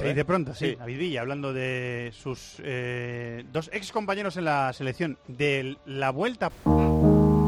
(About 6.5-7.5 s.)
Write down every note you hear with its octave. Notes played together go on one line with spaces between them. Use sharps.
D#2
D#3 G#3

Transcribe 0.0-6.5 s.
Se ¿eh? dice pronto, sí. David Villa, hablando de sus eh, dos ex compañeros en la selección, de la vuelta,